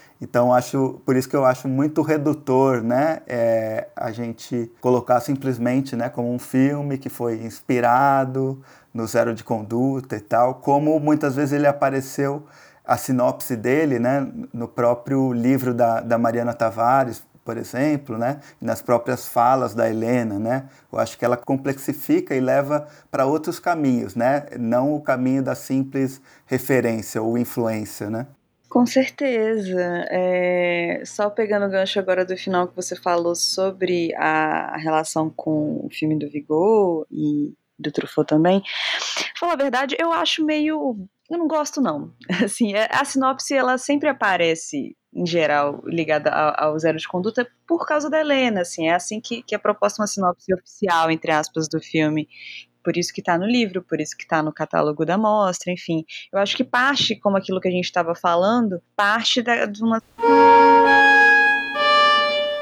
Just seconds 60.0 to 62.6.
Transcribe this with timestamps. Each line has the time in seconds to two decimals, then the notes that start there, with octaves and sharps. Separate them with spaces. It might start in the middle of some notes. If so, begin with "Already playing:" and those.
60.20 C#4 A#4
60.86 G#5
61.77 D5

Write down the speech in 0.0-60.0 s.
então acho por isso que eu acho muito redutor, né, é, a gente colocar simplesmente, né, como um filme que foi inspirado no Zero de Conduta e tal, como muitas vezes ele apareceu a sinopse dele, né, no próprio livro da, da Mariana Tavares, por exemplo, né, nas próprias falas da Helena, né, eu acho que ela complexifica e leva para outros caminhos, né, não o caminho da simples referência ou influência, né. Com certeza. É, só pegando o gancho agora do final que você falou sobre a relação com o filme do Vigor e do Truffaut também. Falar a verdade, eu acho meio eu não gosto, não. Assim, é, a sinopse, ela sempre aparece, em geral, ligada ao, zero de conduta por causa da Helena, assim. É assim que, que é proposta uma sinopse oficial, entre aspas, do filme. Por isso que está no livro, por isso que está no catálogo da mostra, enfim. Eu acho que parte, como aquilo que a gente estava falando, parte da, de uma